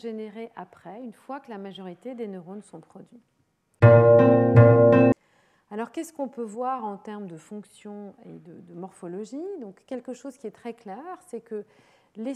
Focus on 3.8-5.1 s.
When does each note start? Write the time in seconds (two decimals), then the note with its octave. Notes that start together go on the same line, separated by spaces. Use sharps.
3.82 A#2
4.19 C4
4.56 A#2
4.92 C4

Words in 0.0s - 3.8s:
générées après, une fois que la majorité des neurones sont produits.